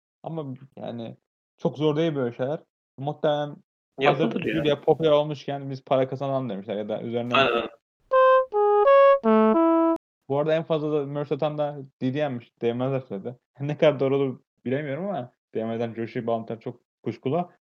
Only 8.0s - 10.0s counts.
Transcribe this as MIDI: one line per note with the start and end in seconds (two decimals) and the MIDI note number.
8.12 8.40 72
8.54 8.81 68
8.85 9.13 73
9.25 9.54 57
9.54 9.93 64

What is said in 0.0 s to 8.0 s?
Ama yani çok zor değil böyle şeyler. Muhtemelen hazır ya. Popüler olmuşken biz para kazanalım demişler ya da üzerine Aynen.